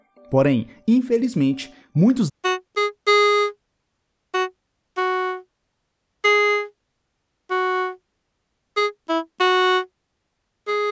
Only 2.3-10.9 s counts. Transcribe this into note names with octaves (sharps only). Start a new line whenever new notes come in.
F#4
G#4
G#4
F#4
F#4
G#4
F#4
G#4
E4
F#4
G#4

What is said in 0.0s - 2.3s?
Porém, infelizmente, muitos